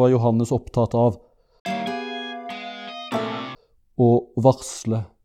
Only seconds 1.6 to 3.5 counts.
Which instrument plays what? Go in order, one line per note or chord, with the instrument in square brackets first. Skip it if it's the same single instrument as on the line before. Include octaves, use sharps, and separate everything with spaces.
[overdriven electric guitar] D#3 E4 [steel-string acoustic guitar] G3 A#3 C#5 [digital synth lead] F5
[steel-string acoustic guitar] B3 G4 G#4 [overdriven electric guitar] G#5
[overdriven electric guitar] G#3 [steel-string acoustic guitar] B3
[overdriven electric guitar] D#5
[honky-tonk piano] A#1 A3 E5 [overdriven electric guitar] C3 D5 [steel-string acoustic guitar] C4 A#4 F5